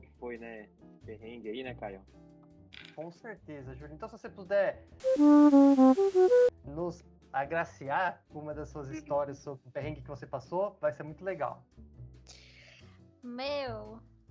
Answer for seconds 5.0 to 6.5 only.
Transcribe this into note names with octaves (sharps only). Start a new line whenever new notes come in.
C5
D4
C#4
C4
G4
F#4
B4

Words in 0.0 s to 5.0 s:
que foi, né, perrengue aí, né, Caio? Com certeza, Júlio. Então, se você puder